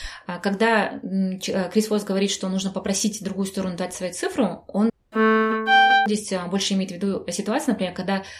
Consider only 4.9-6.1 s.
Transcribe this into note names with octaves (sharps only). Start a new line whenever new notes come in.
A3
G5